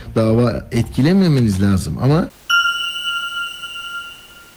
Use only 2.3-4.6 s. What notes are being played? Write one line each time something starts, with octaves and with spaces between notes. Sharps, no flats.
F6 F7 F#7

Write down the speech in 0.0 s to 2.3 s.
Dava etkilememeniz lazım. Ama